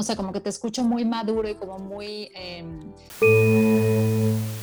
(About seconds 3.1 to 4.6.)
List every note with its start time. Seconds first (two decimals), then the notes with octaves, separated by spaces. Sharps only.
3.22 A2 A4 D#7